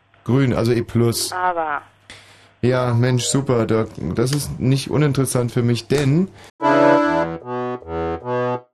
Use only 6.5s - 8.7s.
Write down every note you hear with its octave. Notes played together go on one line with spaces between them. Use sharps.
C#3 E3 D4 E4
E2
B2
E2
B2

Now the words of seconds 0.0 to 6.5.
Grün, also E+. Aber Ja, Mensch, super. Da, das ist nicht uninteressant für mich, denn